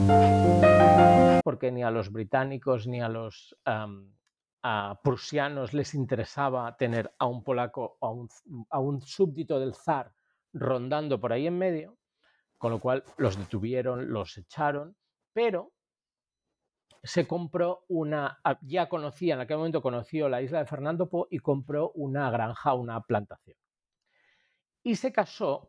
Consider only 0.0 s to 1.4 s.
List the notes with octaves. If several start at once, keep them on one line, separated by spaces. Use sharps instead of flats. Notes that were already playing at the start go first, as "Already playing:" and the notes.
Already playing: G2
A4 F5
A4
F3
F3 D#5
F3 G5
F3 F5
C4